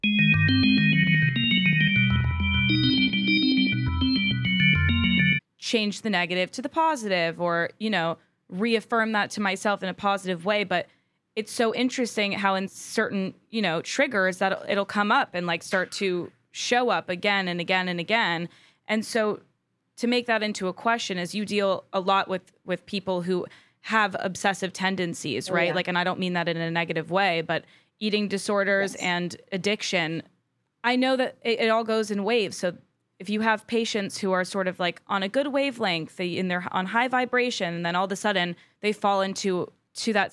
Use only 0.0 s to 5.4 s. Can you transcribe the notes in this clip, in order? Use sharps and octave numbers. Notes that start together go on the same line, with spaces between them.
G#3
D#3
G2
C4
G#3
D#3
F#3
D#3
C3
A#3
F#3
D#3
G3
B2
E2
E2
G3
B2
D#4
C4
G3
G3
D#4
C4
G3
B2
E2
C4
G3
B2
F#3
D3
F2
A#3
F#3
D3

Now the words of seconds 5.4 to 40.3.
change the negative to the positive, or you know, reaffirm that to myself in a positive way. But it's so interesting how in certain you know triggers that it'll come up and like start to show up again and again and again. And so to make that into a question is you deal a lot with with people who have obsessive tendencies, oh, right? yeah. Like and I don't mean that in a negative way, but eating disorders Yes. and addiction. I know that it, it all goes in waves. So if you have patients who are sort of like on a good wavelength, they in their on high vibration, and then all of a sudden they fall into to that